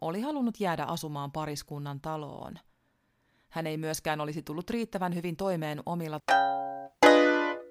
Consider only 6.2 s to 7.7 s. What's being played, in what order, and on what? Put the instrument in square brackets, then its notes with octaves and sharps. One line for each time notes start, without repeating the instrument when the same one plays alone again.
[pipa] C#3 G5
[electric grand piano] D4 F4 B4 [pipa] G#4 D#5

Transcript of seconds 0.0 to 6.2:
oli halunnut jäädä asumaan pariskunnan taloon. Hän ei myöskään olisi tullut riittävän hyvin toimeen omilla